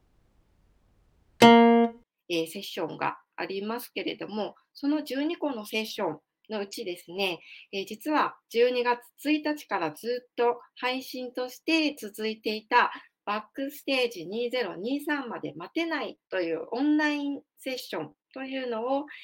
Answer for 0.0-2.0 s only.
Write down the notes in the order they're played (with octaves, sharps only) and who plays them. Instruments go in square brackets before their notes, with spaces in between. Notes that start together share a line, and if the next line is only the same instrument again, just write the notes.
[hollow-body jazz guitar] A#3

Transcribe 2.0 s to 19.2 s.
えセッションがありますけれども、その12個のセッション、のうちですね、え、実は12月1日からずっと配信として続いていた バックステージ2023まで待てないというオンラインセッションというのを、